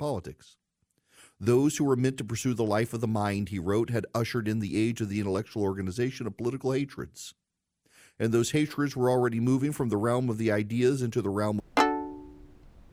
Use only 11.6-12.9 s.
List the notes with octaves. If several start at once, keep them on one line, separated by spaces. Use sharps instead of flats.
D4 F#4 A4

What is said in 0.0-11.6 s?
politics. Those who were meant to pursue the life of the mind, he wrote, had ushered in the age of the intellectual organization of political hatreds. And those hatreds were already moving from the realm of the ideas into the realm